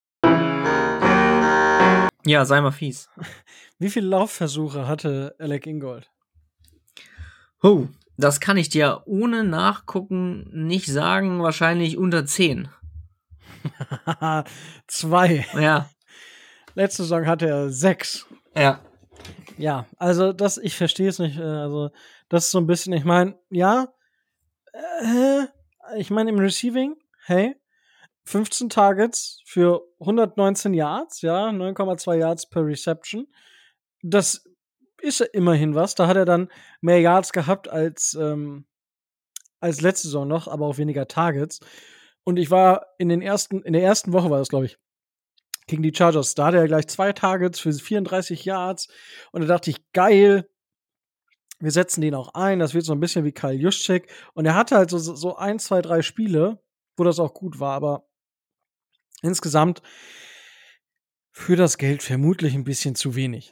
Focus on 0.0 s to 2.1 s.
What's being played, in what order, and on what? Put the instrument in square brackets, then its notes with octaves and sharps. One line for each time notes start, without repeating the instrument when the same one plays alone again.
[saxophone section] C#3 [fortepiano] E3
[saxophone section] D#2
[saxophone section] D#2 [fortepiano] F#3
[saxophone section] D#2
[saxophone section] F#2 [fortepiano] F#3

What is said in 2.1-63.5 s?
Ja, sei mal fies. Wie viele Laufversuche hatte Alec Ingold? Oh, das kann ich dir ohne Nachgucken nicht sagen. Wahrscheinlich unter 10. Zwei. Ja. Letzte Saison hatte er sechs. Ja. Ja, also das, ich verstehe es nicht. äh, Also, das ist so ein bisschen, ich meine, ja, äh, ich meine, im Receiving, hey, 15 Targets für 119 Yards, ja, 9,2 Yards per Reception. Das ist immerhin was. Da hat er dann mehr Yards gehabt als, ähm, als letzte Saison noch, aber auch weniger Targets. Und ich war in den ersten, in der ersten Woche war das, glaube ich, gegen die Chargers. Da hatte er gleich zwei Targets für 34 Yards. Und da dachte ich, geil, wir setzen den auch ein. Das wird so ein bisschen wie Kyle Juszczyk. Und er hatte halt so, so ein, zwei, drei Spiele, wo das auch gut war. Aber insgesamt für das Geld vermutlich ein bisschen zu wenig.